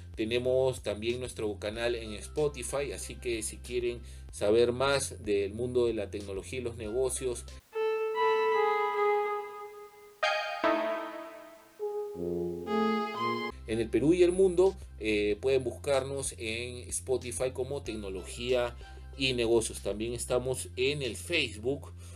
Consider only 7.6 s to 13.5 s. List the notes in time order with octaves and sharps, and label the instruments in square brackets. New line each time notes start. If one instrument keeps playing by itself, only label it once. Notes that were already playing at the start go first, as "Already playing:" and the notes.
[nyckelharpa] A4
A4 B5
G#4
G#4
[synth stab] D#5 F5 G5 G#5 G6 C#7
A3 D#4 E4
[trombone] G#4
F2
[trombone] A3 [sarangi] G#4
[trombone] A#2 [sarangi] C6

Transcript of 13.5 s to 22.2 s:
en el Perú y el mundo, eh, pueden buscarnos en Spotify como tecnología y negocios. También estamos en el Facebook,